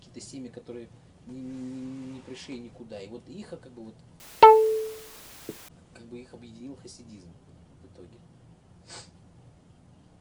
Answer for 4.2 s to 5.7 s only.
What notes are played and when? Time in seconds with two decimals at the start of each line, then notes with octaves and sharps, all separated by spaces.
4.43 A4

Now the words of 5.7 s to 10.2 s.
как бы их объединил хасидизм в итоге.